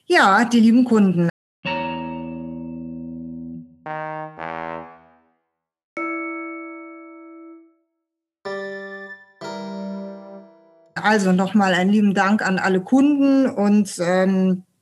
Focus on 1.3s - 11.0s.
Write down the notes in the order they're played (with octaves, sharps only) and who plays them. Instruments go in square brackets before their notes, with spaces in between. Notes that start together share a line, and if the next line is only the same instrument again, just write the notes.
[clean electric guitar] E2 C#5 A5 A#5
[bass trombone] D#3
E2
[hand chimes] E4 D5 E6 C#7
[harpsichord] G3 [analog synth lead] A6
[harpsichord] E3 A#4 [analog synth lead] G3